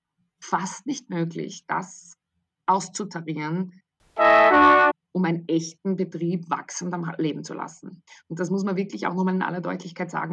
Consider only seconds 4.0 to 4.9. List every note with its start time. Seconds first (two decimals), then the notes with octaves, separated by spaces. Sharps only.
4.18 A3 E4 A4 D#5 E5 G#5
4.50 D4 F#4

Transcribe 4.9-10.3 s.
um einen echten Betrieb wachsend am Leben zu lassen. Und das muss man wirklich auch nochmal in aller Deutlichkeit sagen.